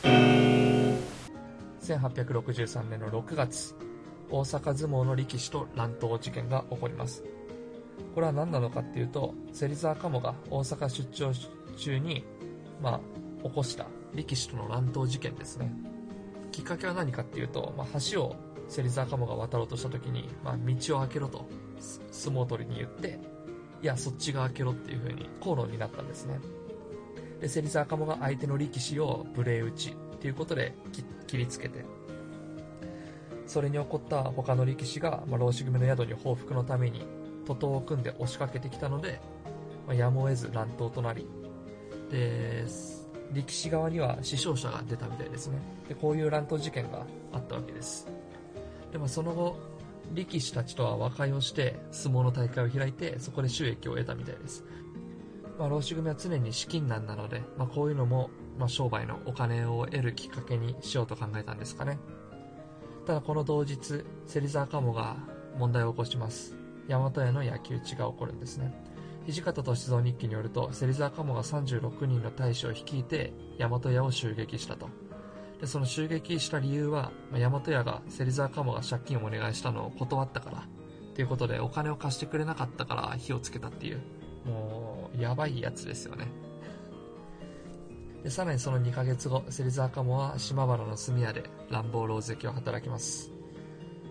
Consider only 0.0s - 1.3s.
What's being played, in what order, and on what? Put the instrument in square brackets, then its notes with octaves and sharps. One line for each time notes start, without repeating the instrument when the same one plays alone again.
[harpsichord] G#2 B2 D3 F3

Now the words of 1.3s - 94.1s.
1863年の6月、大阪相撲の力士と乱闘事件が起こります。これは何なのかっていうと、芹沢鴨が大阪出張中に、まあ、起こした力士との乱闘事件ですね。きっかけは何かっていうと、まあ、橋を芹沢鴨が渡ろうとした時に、まあ、道を開けろと、相撲取りに言って、いや、そっちが開けろっていう風に口論になったんですね。で、芹沢鴨が相手の力士を無礼打ちっていうことで切りつけて、それに起こった他の力士が、まあ、老子組の宿に報復のために徒党を組んで押しかけてきたので、まあ、やむを得ず乱闘となり、で、力士側には死傷者が出たみたいですね。で、こういう乱闘事件があったわけです。で、もその後、力士たちとは和解をして相撲の大会を開いてそこで収益を得たみたいです。まあ、老子組は常に資金難なので、まあ、こういうのも、まあ、商売のお金を得るきっかけにしようと考えたんですかね。ただこの同日、芹沢鴨が問題を起こします。大和屋の焼き討ちが起こるんですね。土方歳三日記によると、芹沢鴨が36人の大使を率いて、大和屋を襲撃したと。で、その襲撃した理由は、大和屋が芹沢鴨が借金をお願いしたのを断ったから、ということでお金を貸してくれなかったから火をつけたっていう、もう、やばいやつですよね。で、さらにその2ヶ月後、芹沢鴨は島原の炭屋で乱暴狼藉を働きます。